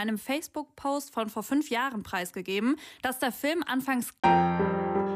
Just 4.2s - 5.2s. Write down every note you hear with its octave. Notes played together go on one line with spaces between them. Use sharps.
F2 G5 A#5
G3
G3